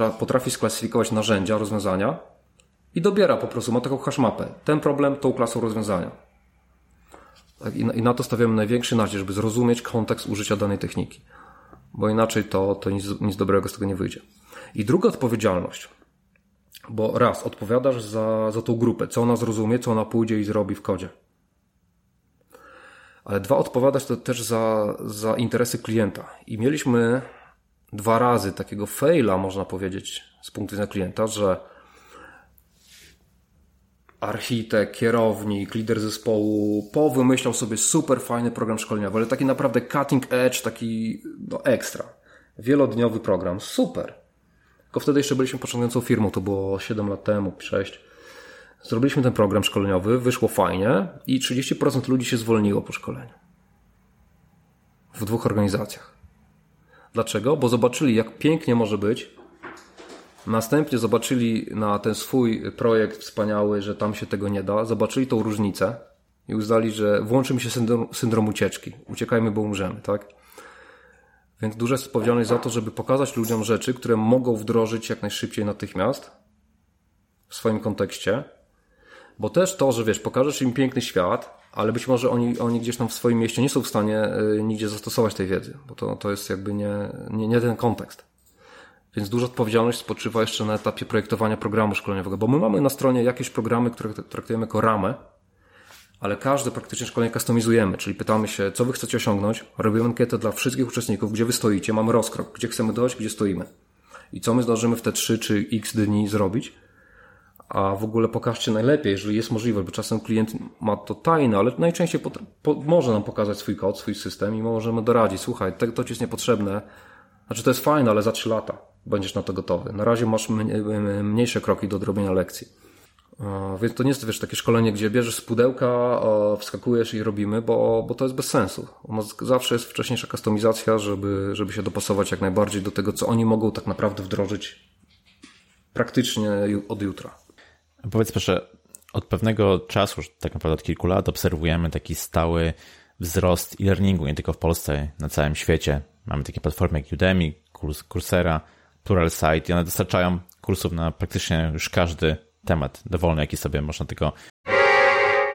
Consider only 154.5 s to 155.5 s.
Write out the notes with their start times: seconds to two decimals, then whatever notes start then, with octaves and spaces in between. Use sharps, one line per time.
154.67 G4 G#4 A#4 C5 C#5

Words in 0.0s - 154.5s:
potrafi sklasyfikować narzędzia, rozwiązania i dobiera po prostu, ma taką hashmapę. Ten problem, tą klasą rozwiązania. Tak, I na to stawiamy największy nacisk, żeby zrozumieć kontekst użycia danej techniki. Bo inaczej to, to nic, nic dobrego z tego nie wyjdzie. I druga odpowiedzialność– bo raz, odpowiadasz za, za tą grupę, co ona zrozumie, co ona pójdzie i zrobi w kodzie. Ale dwa, odpowiadasz to też za, za interesy klienta. I mieliśmy dwa razy takiego faila, można powiedzieć, z punktu widzenia klienta, że architekt, kierownik, lider zespołu powymyślał sobie super fajny program szkoleniowy, ale taki naprawdę cutting edge, taki no ekstra. Wielodniowy program, super. Tylko wtedy jeszcze byliśmy początkującą firmą, to było 7 lat temu, 6. Zrobiliśmy ten program szkoleniowy, wyszło fajnie i 30% ludzi się zwolniło po szkoleniu. W dwóch organizacjach. Dlaczego? Bo zobaczyli, jak pięknie może być. Następnie zobaczyli na ten swój projekt wspaniały, że tam się tego nie da. Zobaczyli tą różnicę i uznali, że włączy mi się syndrom, syndrom ucieczki. Uciekajmy, bo umrzemy, tak? Więc duża jest odpowiedzialność za to, żeby pokazać ludziom rzeczy, które mogą wdrożyć jak najszybciej natychmiast w swoim kontekście. Bo też to, że wiesz, pokażesz im piękny świat, ale być może oni, oni gdzieś tam w swoim mieście nie są w stanie y, nigdzie zastosować tej wiedzy, bo to, to jest jakby nie, nie, nie ten kontekst. Więc duża odpowiedzialność spoczywa jeszcze na etapie projektowania programu szkoleniowego, bo my mamy na stronie jakieś programy, które traktujemy jako ramę, ale każde praktycznie szkolenie customizujemy, czyli pytamy się, co wy chcecie osiągnąć, robimy ankietę dla wszystkich uczestników, gdzie wy stoicie, mamy rozkrok, gdzie chcemy dojść, gdzie stoimy i co my zdążymy w te 3 czy x dni zrobić, a w ogóle pokażcie najlepiej, jeżeli jest możliwe, bo czasem klient ma to tajne, ale najczęściej może nam pokazać swój kod, swój system i możemy doradzić, słuchaj, to, to ci jest niepotrzebne, znaczy to jest fajne, ale za 3 lata będziesz na to gotowy. Na razie masz mniejsze kroki do odrobienia lekcji. Więc to nie jest wiesz, takie szkolenie, gdzie bierzesz z pudełka, wskakujesz i robimy, bo, bo to jest bez sensu. Zawsze jest wcześniejsza kustomizacja, żeby, żeby się dopasować jak najbardziej do tego, co oni mogą tak naprawdę wdrożyć praktycznie od jutra. Powiedz proszę, od pewnego czasu, tak naprawdę od kilku lat, obserwujemy taki stały wzrost e-learningu, nie tylko w Polsce, na całym świecie. Mamy takie platformy jak Udemy, Coursera, Pluralsight i one dostarczają kursów na praktycznie już każdy temat dowolny, jaki sobie można tylko